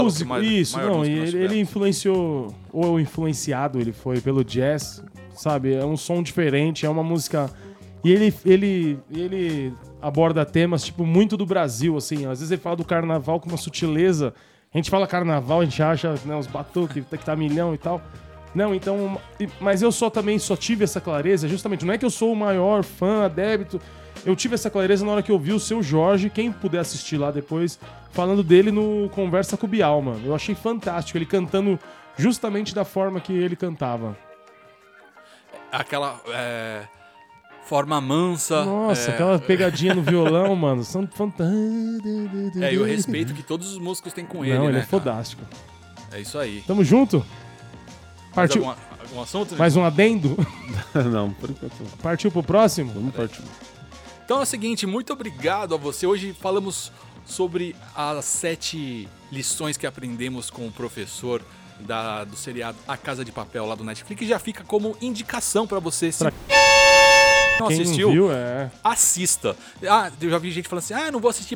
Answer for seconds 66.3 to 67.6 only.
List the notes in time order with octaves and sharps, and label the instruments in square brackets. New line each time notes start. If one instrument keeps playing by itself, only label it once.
[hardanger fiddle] C#5 A5